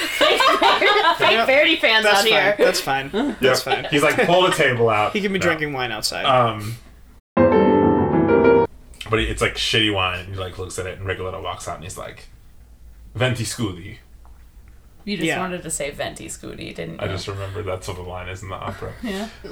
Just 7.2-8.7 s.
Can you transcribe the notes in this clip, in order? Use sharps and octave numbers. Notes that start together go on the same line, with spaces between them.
E2 C5
G3 A4
D3
E2
D2
E3
C3 A#4
A#4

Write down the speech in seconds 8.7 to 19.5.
but it's like shitty wine, and he like looks at it, and Rigoletto walks out, and he's like, "Venti scudi." You just Yeah. wanted to say Venti scudi, didn't you? I just remembered that's what the line is in the opera. yeah.